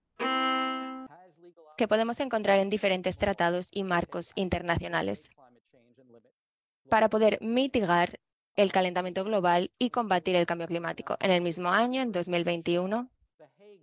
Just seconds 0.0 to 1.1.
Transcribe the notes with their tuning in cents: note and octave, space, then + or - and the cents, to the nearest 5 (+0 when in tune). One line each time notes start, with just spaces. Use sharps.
C4 +0 E4 +0